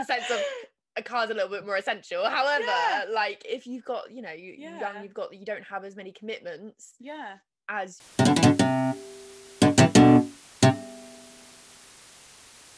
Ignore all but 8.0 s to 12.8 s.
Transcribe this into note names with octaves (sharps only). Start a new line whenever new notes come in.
C3
B2 D3
E3
B2 D3
C3
B2 D3
C3 E3
B2 D3
C3